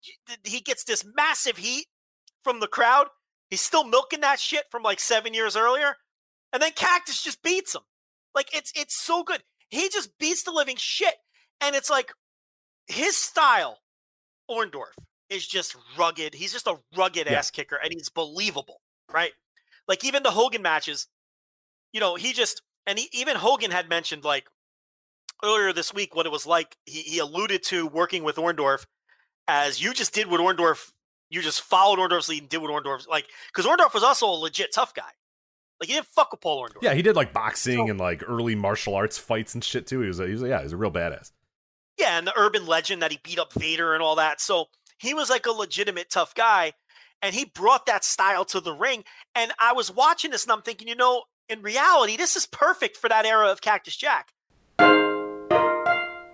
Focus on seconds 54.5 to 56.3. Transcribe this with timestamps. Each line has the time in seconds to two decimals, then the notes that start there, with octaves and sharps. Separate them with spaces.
54.79 D#4 G#4 C5 F5
55.51 F4 A#4 D#5
55.86 F5